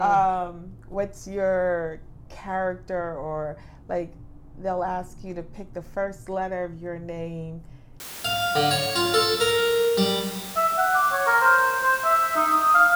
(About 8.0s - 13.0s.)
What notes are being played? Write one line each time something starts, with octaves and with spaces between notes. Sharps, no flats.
F5
D3
C#5
F4
A4
A#4
G3
E5
F#5
D6
C#5
A#4
C5
C5
E5
D#4
D#6
F5